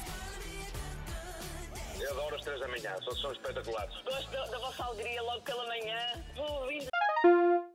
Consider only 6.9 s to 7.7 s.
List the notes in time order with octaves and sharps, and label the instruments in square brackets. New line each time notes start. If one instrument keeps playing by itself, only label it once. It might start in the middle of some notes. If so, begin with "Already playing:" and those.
[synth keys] F5
G#5
D#5
A#5
F4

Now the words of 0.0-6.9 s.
Eu adoro as três da manhã, são, são espetaculares. Gosto da, da vossa alegria logo pela manhã. Vou ouvindo